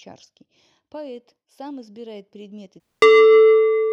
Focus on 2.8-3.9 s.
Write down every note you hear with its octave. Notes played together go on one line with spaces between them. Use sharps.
A4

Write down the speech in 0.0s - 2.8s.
Чарский. Поэт сам избирает предметы